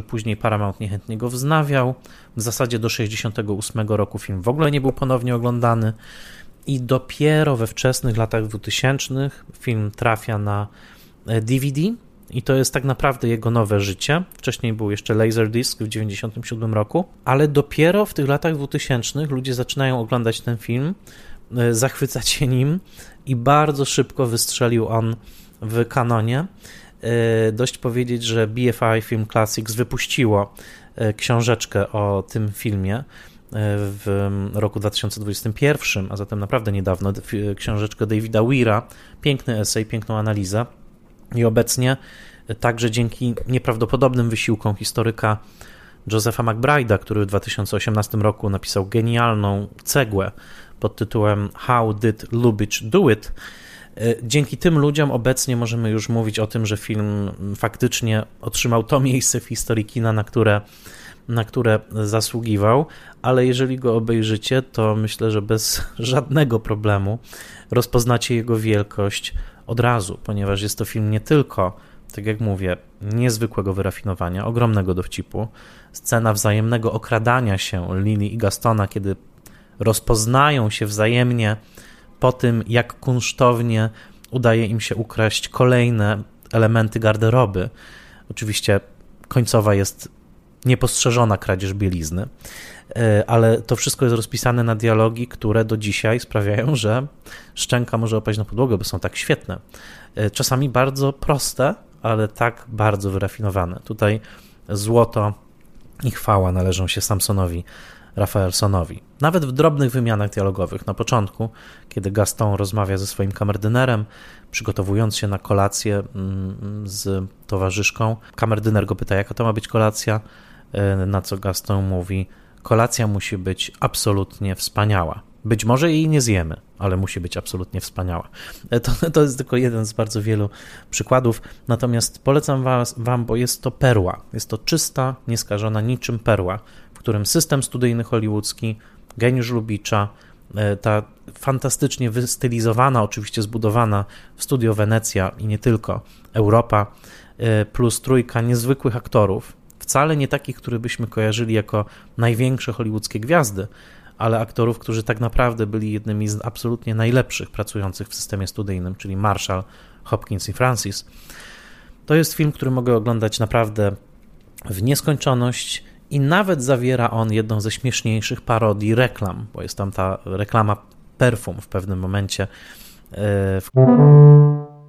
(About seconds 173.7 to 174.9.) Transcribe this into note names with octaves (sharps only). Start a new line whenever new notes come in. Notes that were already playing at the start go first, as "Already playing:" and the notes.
C3
B3
D3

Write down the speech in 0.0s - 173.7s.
później Paramount niechętnie go wznawiał. W zasadzie do 1968 roku film w ogóle nie był ponownie oglądany i dopiero we wczesnych latach 2000 film trafia na DVD i to jest tak naprawdę jego nowe życie. Wcześniej był jeszcze Laserdisc w 1997 roku, ale dopiero w tych latach 2000 ludzie zaczynają oglądać ten film, e, zachwycać się nim i bardzo szybko wystrzelił on w kanonie. E, dość powiedzieć, że BFI Film Classics wypuściło e, książeczkę o tym filmie w roku 2021, a zatem naprawdę niedawno, książeczkę Davida Weira, piękny esej, piękną analizę i obecnie także dzięki nieprawdopodobnym wysiłkom historyka Josepha McBride'a, który w 2018 roku napisał genialną cegłę pod tytułem How Did Lubitsch Do It? Dzięki tym ludziom obecnie możemy już mówić o tym, że film faktycznie otrzymał to miejsce w historii kina, na które, na które zasługiwał, ale jeżeli go obejrzycie, to myślę, że bez żadnego problemu rozpoznacie jego wielkość od razu, ponieważ jest to film nie tylko tak jak mówię, niezwykłego wyrafinowania, ogromnego dowcipu. Scena wzajemnego okradania się Lily i Gastona, kiedy rozpoznają się wzajemnie po tym, jak kunsztownie udaje im się ukraść kolejne elementy garderoby. Oczywiście końcowa jest niepostrzeżona kradzież bielizny, e, ale to wszystko jest rozpisane na dialogi, które do dzisiaj sprawiają, że szczęka może opaść na podłogę, bo są tak świetne. E, czasami bardzo proste, ale tak bardzo wyrafinowane. Tutaj złoto i chwała należą się Samsonowi Rafaelsonowi. Nawet w drobnych wymianach dialogowych na początku, kiedy Gaston rozmawia ze swoim kamerdynerem, przygotowując się na kolację mm, z towarzyszką, kamerdyner go pyta, jaka to ma być kolacja, na co Gaston mówi, kolacja musi być absolutnie wspaniała. Być może jej nie zjemy, ale musi być absolutnie wspaniała. E, to, to jest tylko jeden z bardzo wielu przykładów. Natomiast polecam was, Wam, bo jest to perła. Jest to czysta, nieskażona niczym perła, w którym system studyjny hollywoodzki, geniusz Lubicza, e, ta fantastycznie wystylizowana, oczywiście zbudowana w studio Wenecja i nie tylko, Europa, e, plus trójka niezwykłych aktorów, wcale nie takich, których byśmy kojarzyli jako największe hollywoodzkie gwiazdy, ale aktorów, którzy tak naprawdę byli jednymi z absolutnie najlepszych pracujących w systemie studyjnym, czyli Marshall, Hopkins i Francis. To jest film, który mogę oglądać naprawdę w nieskończoność i nawet zawiera on jedną ze śmieszniejszych parodii reklam, bo jest tam ta reklama perfum w pewnym momencie, e, w